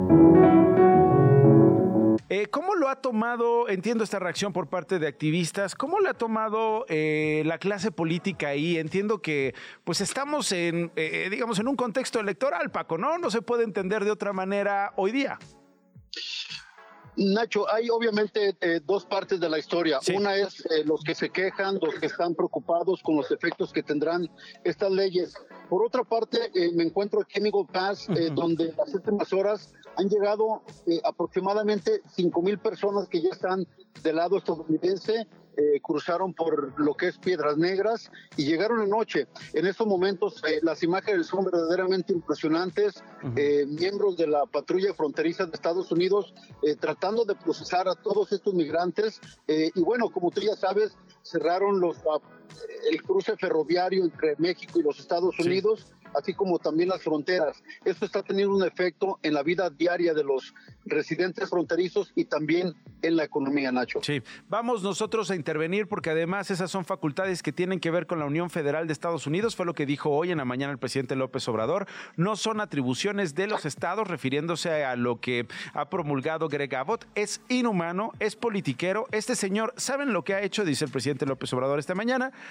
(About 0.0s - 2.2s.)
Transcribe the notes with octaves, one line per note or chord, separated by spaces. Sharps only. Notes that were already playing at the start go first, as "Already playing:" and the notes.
Already playing: F#2
E2 E4
F#3
F#4
F#3 E4
F#3
F#3 F#4
E2
C#3
C#3
A2
F#3
F#3
A2